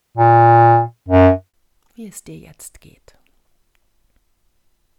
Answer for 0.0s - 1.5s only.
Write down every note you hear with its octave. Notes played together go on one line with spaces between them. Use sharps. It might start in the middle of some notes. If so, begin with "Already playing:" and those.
A#2
F#2